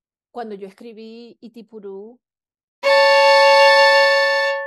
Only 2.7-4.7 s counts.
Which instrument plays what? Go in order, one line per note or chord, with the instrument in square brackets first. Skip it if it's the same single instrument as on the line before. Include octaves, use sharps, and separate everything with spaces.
[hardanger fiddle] C#5 A5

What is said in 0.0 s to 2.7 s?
cuando yo escribí Itipurú,